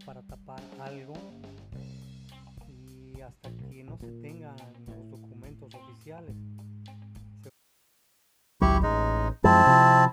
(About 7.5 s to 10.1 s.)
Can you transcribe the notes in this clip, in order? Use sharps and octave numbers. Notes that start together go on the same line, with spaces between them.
G#1 C#2 F#3 E4 G4 C#6
A1 G#3 D#4
F#2 F3 G#3 C4 E4 A5
C3 F3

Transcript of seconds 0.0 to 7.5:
para tapar algo y hasta que no se tengan los documentos oficiales se